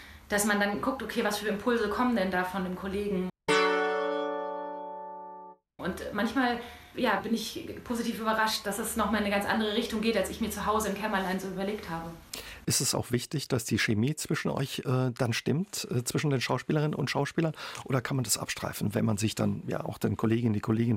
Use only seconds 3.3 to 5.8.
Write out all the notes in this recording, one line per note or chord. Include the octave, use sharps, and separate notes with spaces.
F#3 D4 A4